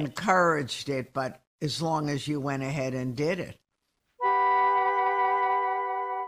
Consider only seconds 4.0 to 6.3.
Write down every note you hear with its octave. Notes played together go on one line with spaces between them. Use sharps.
G4 B4 F#5 B5